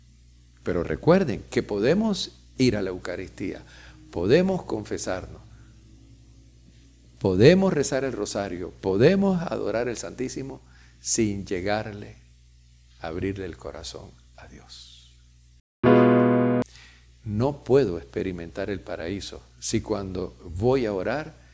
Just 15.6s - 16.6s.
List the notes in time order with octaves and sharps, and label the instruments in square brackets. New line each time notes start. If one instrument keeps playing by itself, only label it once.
[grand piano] B2 G#3 B3 F4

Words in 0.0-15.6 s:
Pero recuerden que podemos ir a la Eucaristía, podemos confesarnos, podemos rezar el rosario, podemos adorar el Santísimo sin llegarle abrirle el corazón a Dios.